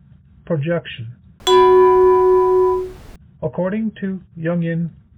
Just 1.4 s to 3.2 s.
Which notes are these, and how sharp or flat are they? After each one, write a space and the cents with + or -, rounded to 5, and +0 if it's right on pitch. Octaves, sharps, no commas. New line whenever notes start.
F#4 +0 F#5 +0 B5 +10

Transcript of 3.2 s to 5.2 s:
according to Jungian